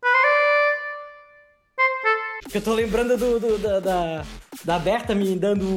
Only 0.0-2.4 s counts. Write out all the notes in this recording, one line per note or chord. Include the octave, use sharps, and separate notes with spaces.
B4
C5
D5
C5
A4